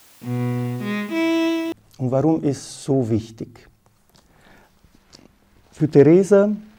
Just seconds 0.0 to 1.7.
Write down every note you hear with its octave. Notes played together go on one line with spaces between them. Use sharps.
B2
G#3
E4